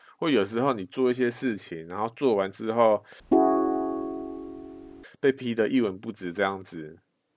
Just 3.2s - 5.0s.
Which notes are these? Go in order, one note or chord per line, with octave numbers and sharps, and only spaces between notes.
C#4 E4 F#4 G#4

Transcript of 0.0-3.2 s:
或有时候你做一些事情，然后做完之后